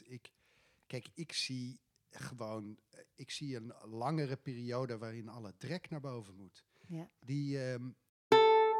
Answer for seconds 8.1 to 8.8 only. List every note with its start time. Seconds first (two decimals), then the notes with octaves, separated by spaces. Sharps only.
8.32 A4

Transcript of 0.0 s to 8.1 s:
Ik, kijk, ik zie gewoon... eh, Ik zie een langere periode waarin alle drek naar boven moet. Ja. Die ehm,